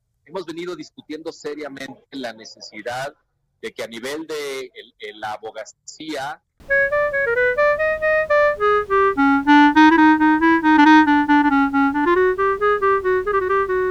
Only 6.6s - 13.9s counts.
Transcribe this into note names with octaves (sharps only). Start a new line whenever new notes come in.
C#5
D5
C#5
A#4
B4
D5
D#5
D#5
D5
G#4
G4
C#4
D4
D#4
E4
D#4
D#4
E4
D#4
D4
D#4
D4
D4
D4
C#4
C#4
D4
F4
F#4
G4
G#4
G4
F#4
G#4
G4
F#4
G4
F#4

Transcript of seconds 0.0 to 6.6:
hemos venido discutiendo seriamente la necesidad de que a nivel de el- la abogacía